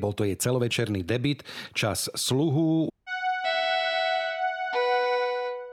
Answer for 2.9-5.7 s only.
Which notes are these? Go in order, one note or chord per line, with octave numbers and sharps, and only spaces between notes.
F#5
E5
B4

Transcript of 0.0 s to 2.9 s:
Bol to jej celovečerný debit Čas sluhu.